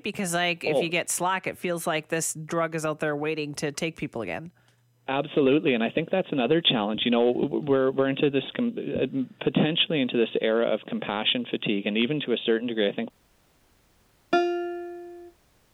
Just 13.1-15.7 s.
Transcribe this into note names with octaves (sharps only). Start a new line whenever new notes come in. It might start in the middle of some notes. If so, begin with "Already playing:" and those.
F4